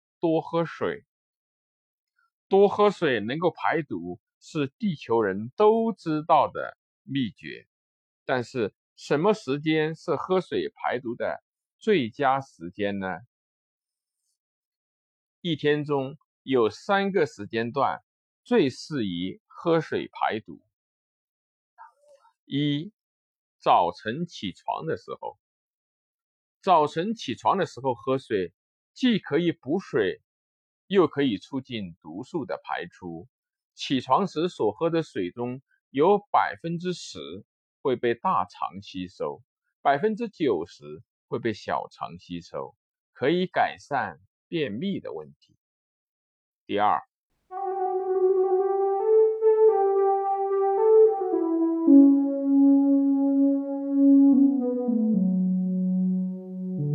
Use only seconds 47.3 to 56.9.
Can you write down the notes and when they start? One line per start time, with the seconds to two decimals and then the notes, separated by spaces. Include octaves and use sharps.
47.50 F#4
47.57 G4
47.65 F#4
47.71 G4
47.79 F#4
47.86 G4
47.93 F#4
48.00 G4
48.08 F#4
48.15 G4
48.21 F#4
48.29 G4
48.37 F#4
48.43 G4
48.51 F#4
48.60 G4
48.79 G4
49.00 A4
49.41 A4
49.68 G4
49.96 G4
50.23 G4
50.50 G4
50.78 A4
51.05 G4
51.21 F#4
51.32 E4
51.60 E4
51.87 C#4
54.33 B3
54.59 B3
54.75 B3
54.88 A3
55.14 F#3
56.78 D3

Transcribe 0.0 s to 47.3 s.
多喝水。多喝水能够排毒。是地球人都知道的秘诀，但是什么时间是喝水排毒的最佳时间呢？一天中有三个时间段最适宜喝水排毒：一、早晨起床的时候，早晨起床的时候喝水，既可以补水，又可以促进毒素的排出。起床时所喝的水中有百分之十会被大肠吸收，百分之九十会被小肠吸收，可以改善便秘的问题。第二，